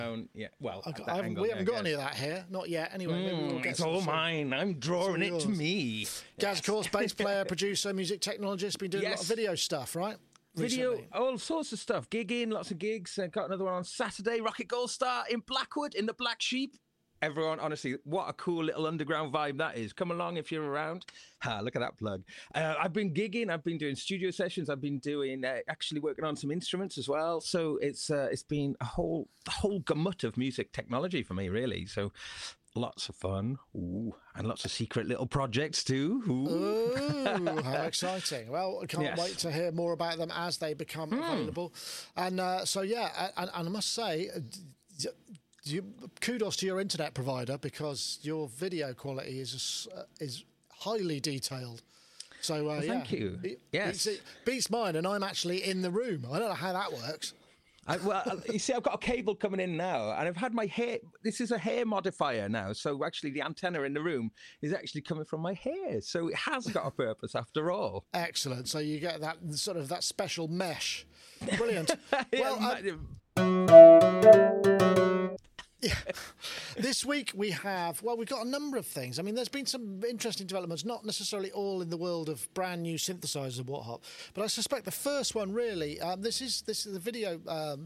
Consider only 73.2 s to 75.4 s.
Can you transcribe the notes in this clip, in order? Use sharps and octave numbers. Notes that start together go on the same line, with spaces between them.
F#3
E3
F#3
A3
G3
G3
F#3
F#3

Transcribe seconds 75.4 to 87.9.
yeah, this week we have, well, we've got a number of things. I mean, there's been some interesting developments, not necessarily all in the world of brand new synthesizers and whatnot, but I suspect the first one really, um, this is this is the video um,